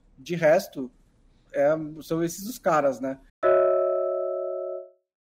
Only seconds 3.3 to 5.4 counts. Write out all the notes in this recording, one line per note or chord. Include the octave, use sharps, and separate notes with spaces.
F#4 C#5 D#5 E5 E6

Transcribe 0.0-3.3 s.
De resto, é, são esses os caras, né?